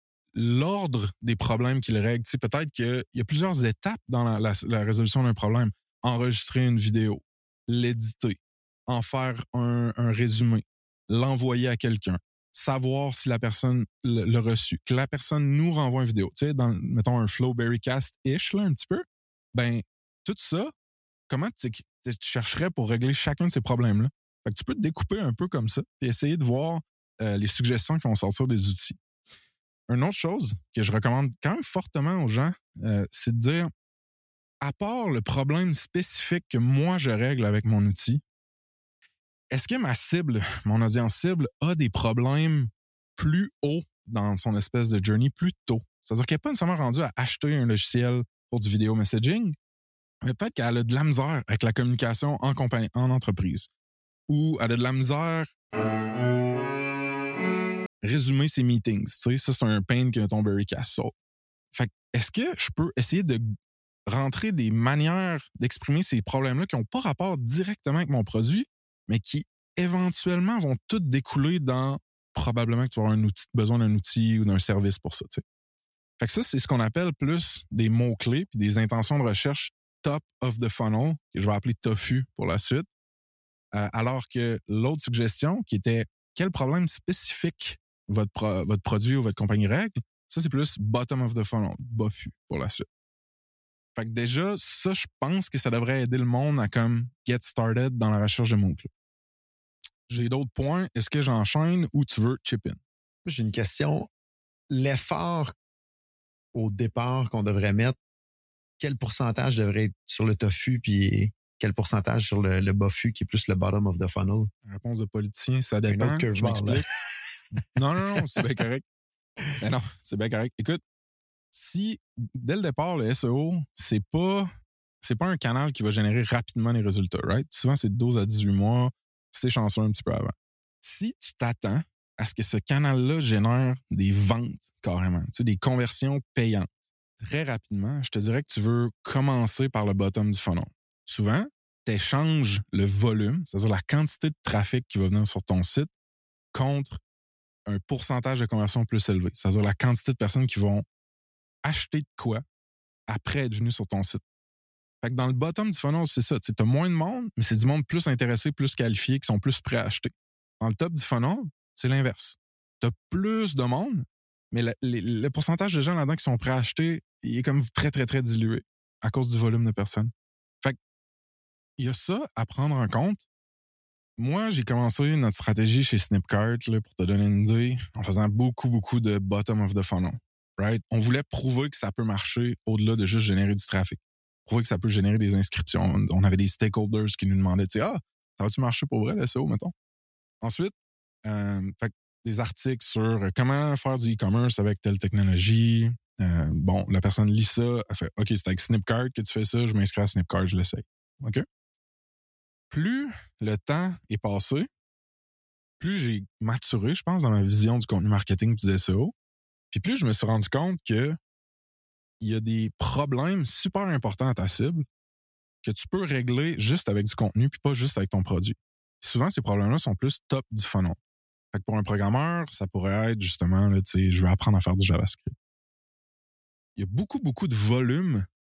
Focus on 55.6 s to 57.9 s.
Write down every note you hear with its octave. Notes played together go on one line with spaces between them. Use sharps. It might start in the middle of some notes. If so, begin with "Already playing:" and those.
A2
B2
C#3
F#3 A3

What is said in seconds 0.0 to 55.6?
l'ordre des problèmes qu'il règle, tu sais, peut-être qu'il y a plusieurs étapes dans la résolution d'un problème. Enregistrer une vidéo, l'éditer, en faire un, un résumé, l'envoyer à quelqu'un, savoir si la personne l'a reçu, que la personne nous renvoie une vidéo, tu sais, dans, mettons, un flow Berrycast-ish, là, un petit peu, ben, tout ça, comment tu, chercherais pour régler chacun de ces problèmes-là? Fait que tu peux te découper un peu comme ça et essayer de voir euh, les suggestions qui vont sortir des outils. Une autre chose que je recommande quand même fortement aux gens, euh, c'est de dire, à part le problème spécifique que moi je règle avec mon outil, est-ce que ma cible, mon audience cible, a des problèmes plus hauts dans son espèce de journey plus tôt? C'est-à-dire qu'elle n'est pas nécessairement rendue à acheter un logiciel pour du vidéo messaging, mais peut-être qu'elle a de la misère avec la communication en compagnie, en entreprise. Ou elle a de la misère